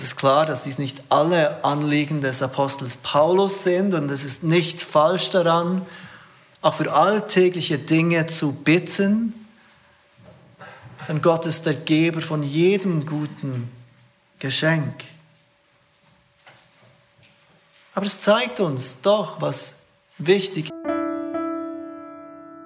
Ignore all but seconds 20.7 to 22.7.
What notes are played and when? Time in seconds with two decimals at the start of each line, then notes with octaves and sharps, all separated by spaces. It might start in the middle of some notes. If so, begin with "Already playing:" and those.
Already playing: E4
20.84 D4
20.88 E4
21.34 E4